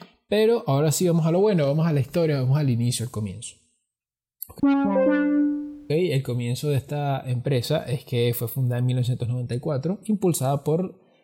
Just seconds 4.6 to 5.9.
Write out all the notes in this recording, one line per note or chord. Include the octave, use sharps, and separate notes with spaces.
C#4
C#4
G3
C5
D4